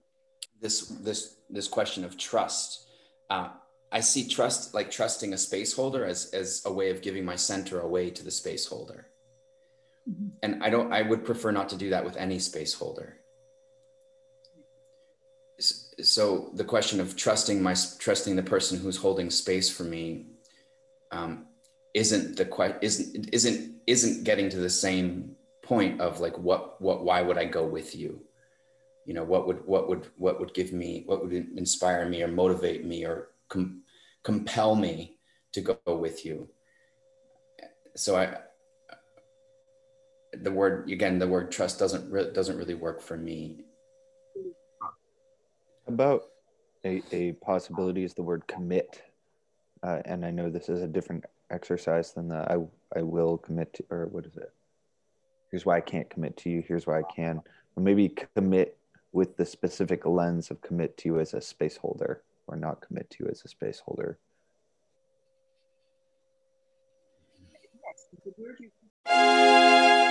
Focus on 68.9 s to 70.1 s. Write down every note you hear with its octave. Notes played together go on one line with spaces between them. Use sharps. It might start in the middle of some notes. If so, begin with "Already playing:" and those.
C4 F4 G#4 F5 G#5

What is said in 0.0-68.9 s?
this this this question of trust. Uh, i see trust like trusting a space holder as as a way of giving my center away to the space holder. Mm-hmm. and i don't i would prefer not to do that with any space holder. So the question of trusting my trusting the person who's holding space for me um, isn't the quite isn't isn't isn't getting to the same point of like what what why would I go with you? You know what would what would what would give me what would inspire me or motivate me or com- compel me to go with you? So I the word again the word trust doesn't re- doesn't really work for me about a, a possibility is the word commit. Uh, and I know this is a different exercise than the I, I will commit to, or what is it? Here's why I can't commit to you. Here's why I can. Or maybe commit with the specific lens of commit to you as a space holder or not commit to you as a space holder. Yes, the word you